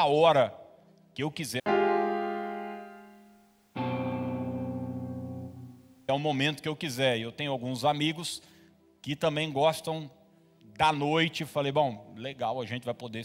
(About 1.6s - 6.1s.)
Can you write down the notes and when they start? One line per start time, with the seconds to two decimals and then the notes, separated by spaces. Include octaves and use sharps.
1.66 G#3 F4 G4
3.76 F#2 B2 C4 A5